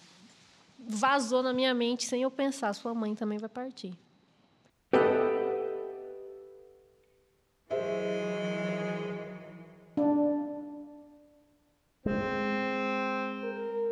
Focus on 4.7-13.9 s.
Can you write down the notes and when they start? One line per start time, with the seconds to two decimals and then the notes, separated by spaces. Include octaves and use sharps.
4.93 G4 A4 B4 D#5 E5 F#5
7.71 D#3 E3 F#3 G#3 G#4 C5 E5
9.97 D4
12.06 G#3 C4
13.43 A#4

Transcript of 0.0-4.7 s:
vazou na minha mente sem eu pensar, sua mãe também vai partir.